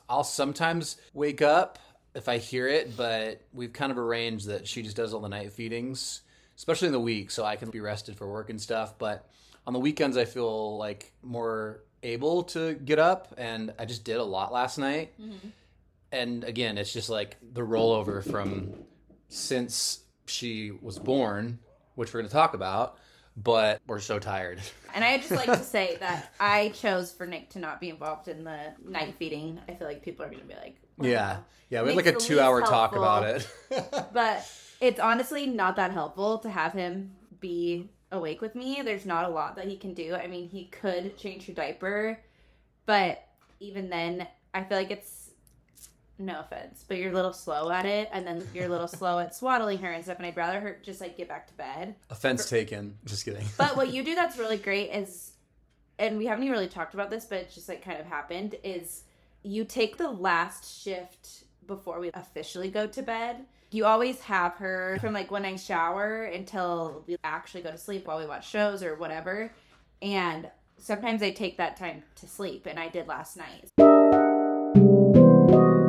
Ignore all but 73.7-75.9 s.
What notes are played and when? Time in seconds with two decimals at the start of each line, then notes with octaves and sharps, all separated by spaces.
73.78 D4 G4 A#4 D#5 E5
74.12 F#5
74.75 C3 G3 G#3
75.14 E3 B3 C5
75.49 F#4 D#5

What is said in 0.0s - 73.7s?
I'll sometimes wake up if I hear it, but we've kind of arranged that she just does all the night feedings, especially in the week, so I can be rested for work and stuff. But on the weekends, I feel like more able to get up, and I just did a lot last night. Mm-hmm. And again, it's just like the rollover from since she was born, which we're going to talk about, but we're so tired. And I just like to say that I chose for Nick to not be involved in the night feeding. I feel like people are going to be like, "Wow." Yeah. Yeah. We had like a two hour least talk about it. But it's honestly not that helpful to have him be awake with me. There's not a lot that he can do. I mean, he could change her diaper, but even then, I feel like it's no offense, but you're a little slow at it, and then you're a little slow at swaddling her and stuff. And I'd rather her just like get back to bed. Offense taken. Just kidding. But what you do that's really great is, and we haven't even really talked about this, but it just like kind of happened, is you take the last shift before we officially go to bed. You always have her from like when I shower until we actually go to sleep while we watch shows or whatever. And sometimes I take that time to sleep, and I did last night.